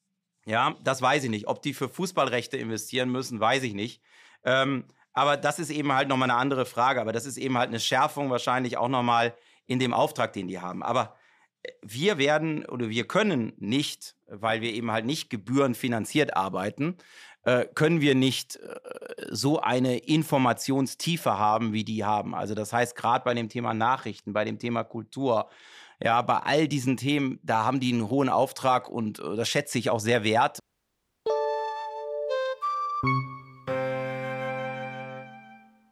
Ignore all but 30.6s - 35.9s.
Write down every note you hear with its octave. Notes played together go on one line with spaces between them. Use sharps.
A4 D5 A5
C5
D6
C3 C#6 C#7
C3 A3 C5 G5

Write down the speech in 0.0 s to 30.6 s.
ja, das weiß ich nicht. Ob die für Fußballrechte investieren müssen, weiß ich nicht. Ähm, aber das ist eben halt nochmal eine andere Frage. Aber das ist eben halt eine Schärfung wahrscheinlich auch nochmal in dem Auftrag, den die haben. Aber wir werden oder wir können nicht, weil wir eben halt nicht gebührenfinanziert arbeiten, äh, können wir nicht äh, so eine Informationstiefe haben, wie die haben. Also das heißt, gerade bei dem Thema Nachrichten, bei dem Thema Kultur, ja, bei all diesen Themen, da haben die einen hohen Auftrag und äh, das schätze ich auch sehr wert.